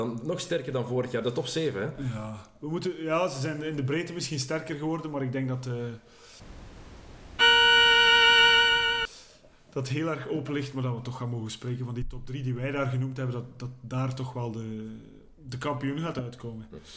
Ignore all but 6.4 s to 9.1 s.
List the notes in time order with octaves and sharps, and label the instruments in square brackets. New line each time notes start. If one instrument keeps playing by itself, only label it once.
[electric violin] A#4 F#6